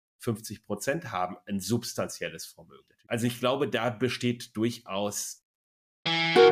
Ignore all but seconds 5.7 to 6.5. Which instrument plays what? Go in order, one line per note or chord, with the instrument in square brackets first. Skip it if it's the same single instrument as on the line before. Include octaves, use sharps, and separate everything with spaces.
[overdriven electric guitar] E3
[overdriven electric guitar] C#2 E3 [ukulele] F#4 [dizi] A#4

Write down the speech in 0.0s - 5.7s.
50 Prozent haben, ein substanzielles Vermögen. Also ich glaube, da besteht durchaus